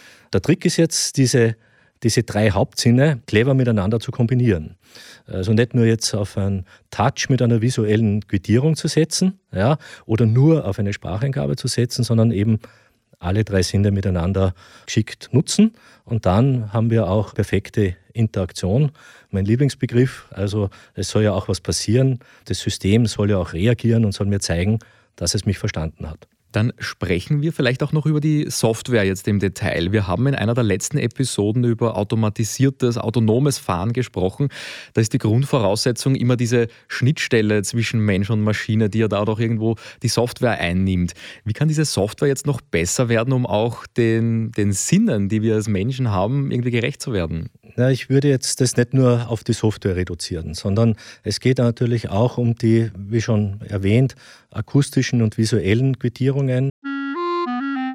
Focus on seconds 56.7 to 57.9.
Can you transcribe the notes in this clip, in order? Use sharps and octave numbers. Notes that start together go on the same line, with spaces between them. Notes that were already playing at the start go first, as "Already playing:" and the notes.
C#4
F4
B3
C#4
C4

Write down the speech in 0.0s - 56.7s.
Der Trick ist jetzt, diese diese drei Hauptsinne clever miteinander zu kombinieren. Also nicht nur jetzt auf einen Touch mit einer visuellen Quittierung zu setzen ja, oder nur auf eine Spracheingabe zu setzen, sondern eben alle drei Sinne miteinander geschickt nutzen. Und dann haben wir auch perfekte Interaktion. Mein Lieblingsbegriff, also es soll ja auch was passieren. Das System soll ja auch reagieren und soll mir zeigen, dass es mich verstanden hat. Dann sprechen wir vielleicht auch noch über die Software jetzt im Detail. Wir haben in einer der letzten Episoden über automatisiertes, autonomes Fahren gesprochen. Da ist die Grundvoraussetzung immer diese Schnittstelle zwischen Mensch und Maschine, die ja da doch irgendwo die Software einnimmt. Wie kann diese Software jetzt noch besser werden, um auch den, den Sinnen, die wir als Menschen haben, irgendwie gerecht zu werden? Ja, ich würde jetzt das nicht nur auf die Software reduzieren, sondern es geht natürlich auch um die, wie schon erwähnt, akustischen und visuellen Quittierungen,